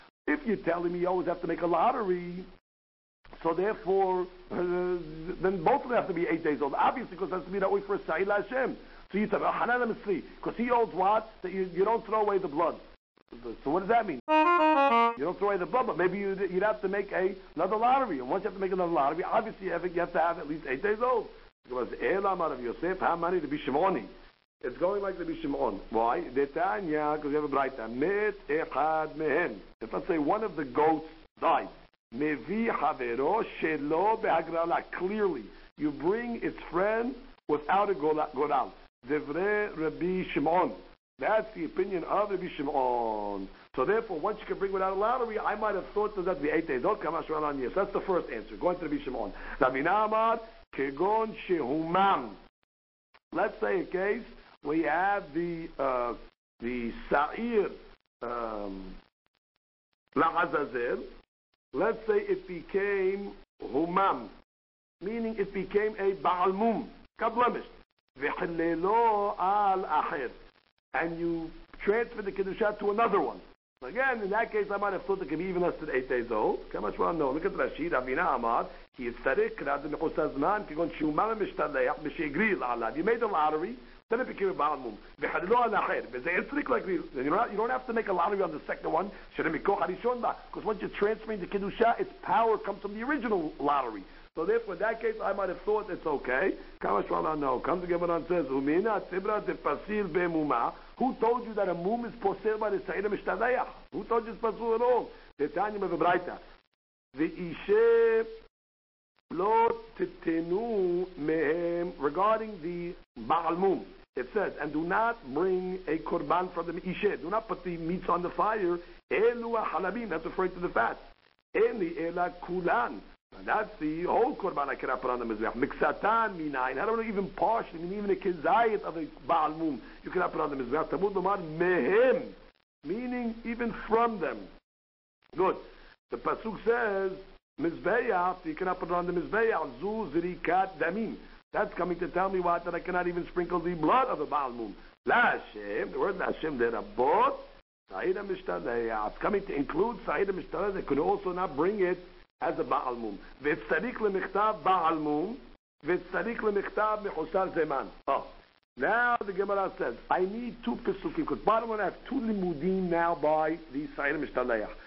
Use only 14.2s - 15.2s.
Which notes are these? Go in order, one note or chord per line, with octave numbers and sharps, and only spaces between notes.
D#4
F4
D#4
C#4
A#3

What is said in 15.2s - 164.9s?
You don't throw away the blood, but maybe you'd, you'd have to make a, another lottery. And once you have to make another lottery, obviously you have, you have to have at least eight days old. Was Elam out of Yosef, how many to be Shimoni? It's going like the Bishimon. Why? Detanya, because you have a bright Met echad mehen. If let's say one of the goats died, mevi havero shelo behagrala. Clearly, you bring its friend without a goral. Devre Rabbi Shimon. That's the opinion of Rabbi Shimon. So therefore, once you can bring without a lottery, I might have thought that that'd be eight days. Don't come out on yes. That's the first answer. Going to Rabbi Shimon. Rabbi kegon shehumam. Let's say a case we have the uh, the sa'ir um. Let's say it became humam, meaning it became a ba'almum, kablemished. V'chilelo al acher. And you transfer the Kedusha to another one. Again, in that case, I might have thought it could be even less than eight days old. כמה שבועיים no. Look at Rashi, רבינה אמר, כי יצטרך כרד מחוץ הזמן, כגון שאומה משתלח, משהגריל עליו. You made a lottery, then it became a בעל וחדלו על אחר, וזה צריך להגריל. You don't have to make a lottery on the second one, מכוח הראשון בה. Because once you're transferring the Kedusha, its power comes from the original lottery. So therefore, in that case, I might have thought it's okay. Kama shvala no. Comes the Gemara and says, Umina tibra de pasil be'muma. Who told you that a mum is posel by the Sa'ira Mishtadayah? Who told you it's pasul at all? The Tanya of the The Ishe lo titenu mehem regarding the Baal mum. It says, and do not bring a korban from the Ishe. Do not put the meats on the fire. Elu halabim. That's referring to the fat. Eli ela kulan. That's the whole korban I cannot put on the mizbeach. Miksatan minayin. I don't know, even partially, I mean even a kizayit of a baal mum, you cannot put on the mizbeach. Tamud lomar mehem, meaning even from them. Good. The pasuk says mizbeach, you cannot put on the mizbeach. Zu zirikat damim. That's coming to tell me what that I cannot even sprinkle the blood of the baal mum. La Hashem, the word La Hashem there, abot. Sa'ida mishtadeh. It's coming to include Sa'ida mishtadeh. They could also not bring it as a בעל מום. וצריך למכתב בעל מום, וצריך למכתב מחוסר זמן. Oh. Now the Gemara says, I need two pesukim, because bottom one I have two limudim now by the Sayyid Mishtaleach.